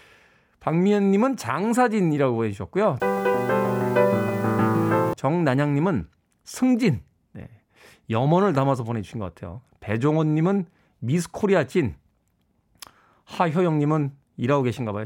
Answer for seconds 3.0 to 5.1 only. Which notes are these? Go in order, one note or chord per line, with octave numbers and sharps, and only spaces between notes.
G3 G4 B4
G3
G4 B4
B2
G3 A4 C5
B2
B2
G3 B4 D5
A2
G3
A2
A2
E3
B2 A4 C5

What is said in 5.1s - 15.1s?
정난양님은 승진. 네. 염원을 담아서 보내주신 것 같아요. 배종원님은 미스 코리아 진. 하효영님은 일하고 계신가 봐요.